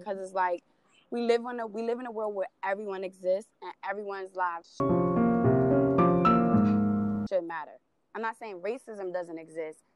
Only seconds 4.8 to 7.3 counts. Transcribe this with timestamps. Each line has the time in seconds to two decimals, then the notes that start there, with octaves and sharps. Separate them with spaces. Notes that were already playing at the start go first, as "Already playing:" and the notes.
Already playing: C3 C#4 C#6
4.89 F3
5.16 A#3
5.44 C3
5.71 C#4
5.98 F3 D6
6.25 A#3 E6
6.53 G#2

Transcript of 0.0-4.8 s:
because it's like we live in a we live in a world where everyone exists and everyone's lives